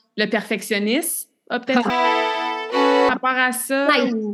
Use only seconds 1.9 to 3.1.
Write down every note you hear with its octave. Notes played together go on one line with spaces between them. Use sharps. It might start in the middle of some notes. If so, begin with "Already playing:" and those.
Already playing: B3 E4
A4
C#4 F#4 A4 B4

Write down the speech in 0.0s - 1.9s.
le perfectionnisme a peut-être ah.